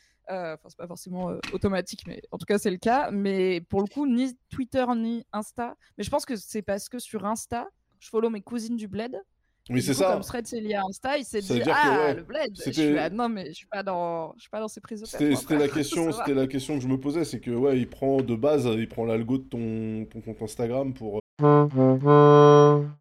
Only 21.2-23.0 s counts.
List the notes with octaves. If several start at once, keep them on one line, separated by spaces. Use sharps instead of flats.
D3
C3
D3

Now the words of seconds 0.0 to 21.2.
Euh, Enfin, c'est pas forcément euh, automatique, mais en tout cas, c'est le cas. Mais pour le coup, ni Twitter ni Insta. Mais je pense que c'est parce que sur Insta, je follow mes cousines du bled. Oui, Et c'est ça. Comme Thread, c'est lié à Insta, il s'est dit Ah, ouais, le bled Je c'était- suis là, non, mais je suis pas dans, je suis pas dans ces prises. C'était la question, c'était la question que je me posais, c'est que ouais, il prend de base, il prend l'algo de ton, ton compte Instagram pour.